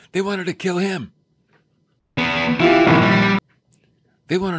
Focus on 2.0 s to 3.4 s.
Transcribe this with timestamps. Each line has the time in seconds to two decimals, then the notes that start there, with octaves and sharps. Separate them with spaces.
2.18 E2 B3
2.60 E3 E4 F4 G4
2.87 A#1 G2 D#3
3.02 G3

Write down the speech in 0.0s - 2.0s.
they wanted to kill him.